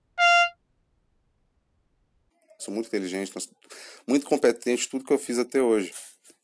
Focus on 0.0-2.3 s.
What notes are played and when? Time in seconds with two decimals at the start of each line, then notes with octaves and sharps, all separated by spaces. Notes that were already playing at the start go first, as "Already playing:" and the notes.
0.19 F5